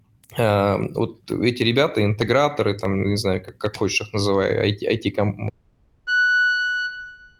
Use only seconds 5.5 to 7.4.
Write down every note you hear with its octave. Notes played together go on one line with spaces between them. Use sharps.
F#6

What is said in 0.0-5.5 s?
вот эти ребята, интеграторы, там, не знаю, как, как хочешь их называй, IT,